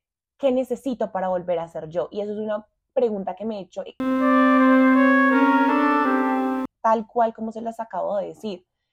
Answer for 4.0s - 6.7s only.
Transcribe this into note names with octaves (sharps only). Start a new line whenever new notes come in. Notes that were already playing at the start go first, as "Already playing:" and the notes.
Already playing: C4
D5
C5
C#5
C#4 A#4
D4 A4
C4 G4